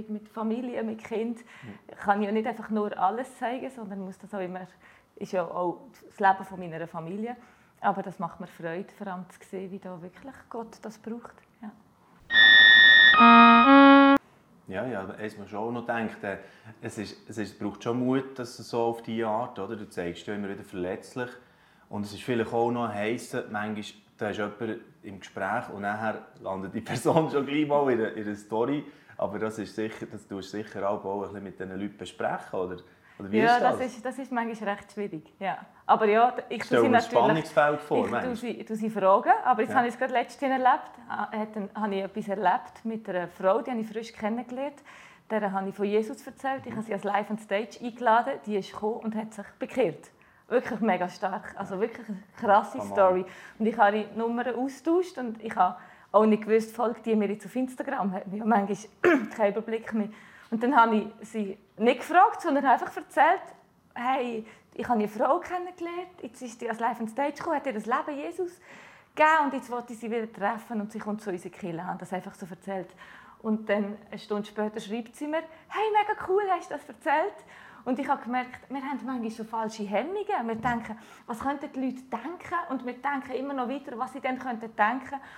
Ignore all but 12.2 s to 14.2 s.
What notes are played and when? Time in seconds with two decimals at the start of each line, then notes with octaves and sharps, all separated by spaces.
12.33 A6 A#6
13.15 A#3 D#6
13.66 C#4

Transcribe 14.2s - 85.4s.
Ja, ja, eins man schon noch denkt, äh, es, ist, es, ist, es braucht schon Mut, dass es so auf diese Art, oder? Du zeigst dich immer wieder verletzlich und es ist vielleicht auch noch heiß, manchmal da ist jemand im Gespräch und nachher landet die Person schon gleich mal in einer, Story. Aber das ist sicher, das tust du sicher auch, auch ein bisschen mit diesen Leuten besprechen, oder? oder wie ja, ist das? Das, ist, das ist manchmal recht schwierig. Ja. Aber ja, ich stelle mir ein Spannungsfeld vor. Ich tue sie, tue sie fragen, aber jetzt ja. habe ich es gerade letztens erlebt. Ah, habe ich etwas erlebt mit einer Frau, die habe ich frisch kennengelernt. Der habe ich von Jesus erzählt. Ich habe sie als Live on Stage eingeladen. Die ist gekommen und hat sich bekehrt. Wirklich mega stark. Also wirklich eine krasse Story. Und ich habe die Nummern austauscht und ich habe auch nicht gewusst, folgt die mir jetzt auf Instagram. Hat mir manchmal keinen Überblick mehr. Und dann habe ich sie nicht gefragt, sondern einfach erzählt, hey, ich habe eine Frau kennengelernt, jetzt ist sie als Live on Stage gekommen, hat ihr das Leben Jesus gegeben und jetzt wollte ich sie wieder treffen und sie kommt zu unseren Kirche. Habe das einfach so erzählt. Und dann, eine Stunde später, schreibt sie mir, hey, mega cool, hast du das erzählt? Und ich habe gemerkt, wir haben manchmal so falsche Hemmungen. Wir denken, was könnten die Leute denken? Und wir denken immer noch weiter, was sie dann könnten denken